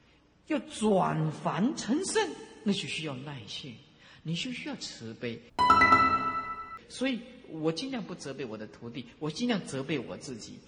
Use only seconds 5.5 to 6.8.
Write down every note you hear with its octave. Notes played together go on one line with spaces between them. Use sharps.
B5
E6
B6
E6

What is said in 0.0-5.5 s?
要转凡成圣，那就需要耐性，你就需要慈悲。